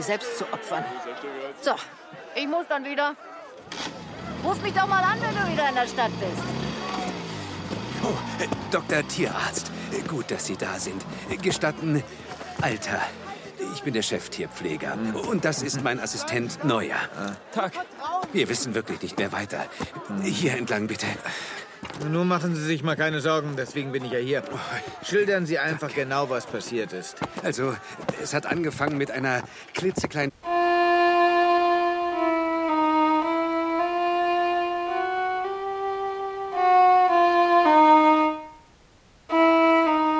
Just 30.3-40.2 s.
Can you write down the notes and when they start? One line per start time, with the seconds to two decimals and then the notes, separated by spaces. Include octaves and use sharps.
30.48 F4
32.14 E4
32.68 D#4
33.24 E4
33.79 F4
34.89 F#4
35.44 G4
36.54 F#4
37.09 F4
37.65 D#4
39.31 E4
39.86 D#4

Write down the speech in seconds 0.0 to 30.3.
selbst zu opfern. So, ich muss dann wieder. Ruf mich doch mal an, wenn du wieder in der Stadt bist. Oh, äh, Dr. Tierarzt, gut, dass Sie da sind. Gestatten, Alter. Ich bin der Cheftierpfleger. Und das ist mein Assistent Neuer. Tag. Wir wissen wirklich nicht mehr weiter. Hier entlang, bitte. Nur machen Sie sich mal keine Sorgen, deswegen bin ich ja hier. Schildern Sie einfach genau, was passiert ist. Also, es hat angefangen mit einer klitzekleinen